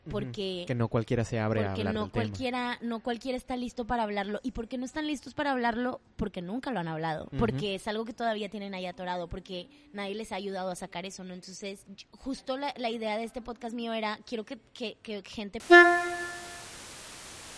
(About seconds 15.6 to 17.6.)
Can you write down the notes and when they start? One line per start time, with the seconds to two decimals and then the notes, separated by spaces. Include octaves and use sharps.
15.70 F4